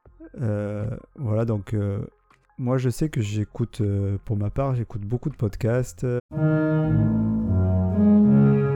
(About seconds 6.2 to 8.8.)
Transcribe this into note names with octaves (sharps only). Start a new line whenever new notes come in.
D#3
A1
F#2
G#3
C#3